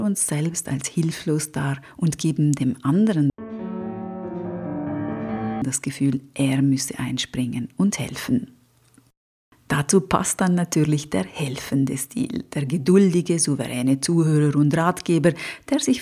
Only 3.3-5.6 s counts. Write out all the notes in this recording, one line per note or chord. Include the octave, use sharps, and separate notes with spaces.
A3
F#3
A2
F#3
F3
A1
D3
A1
A3
A2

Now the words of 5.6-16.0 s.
das Gefühl, er müsse einspringen und helfen. Dazu passt dann natürlich der helfende Stil, der geduldige, souveräne Zuhörer und Ratgeber, der sich